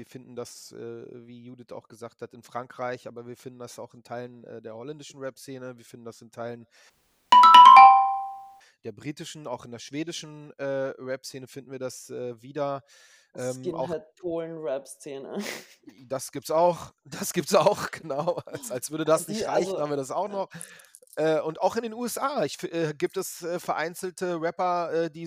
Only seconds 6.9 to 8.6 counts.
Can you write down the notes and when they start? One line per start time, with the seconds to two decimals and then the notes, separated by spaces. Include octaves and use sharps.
7.32 B5
7.43 E6
7.54 B5
7.65 C6
7.77 G5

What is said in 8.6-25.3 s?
der britischen, auch in der schwedischen Rap-Szene finden wir das wieder. Ähm, Skinhead-Polen-Rap-Szene. Das gibt's auch, das gibt's auch, genau. Als, als würde das nicht reichen, also, haben wir das auch noch. Äh, und auch in den USA ich, äh, gibt es äh, vereinzelte Rapper, äh, die